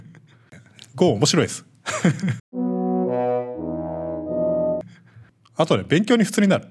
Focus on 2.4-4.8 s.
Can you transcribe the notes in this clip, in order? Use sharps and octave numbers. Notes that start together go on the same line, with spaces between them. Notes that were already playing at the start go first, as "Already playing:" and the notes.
F#3 B3
B2 B4
E2 D#4
E2 B2 F3 D4 D#5